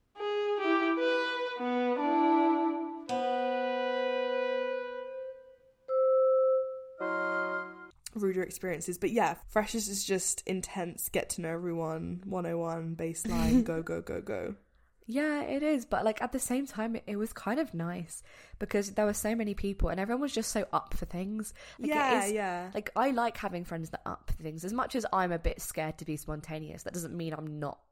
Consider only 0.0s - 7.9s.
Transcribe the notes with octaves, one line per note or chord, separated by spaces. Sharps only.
G#4
E4 G4
B4
B3
D4 E4
B3 B4 C5
C5 E6
F#3 E4 D#5 C6 F6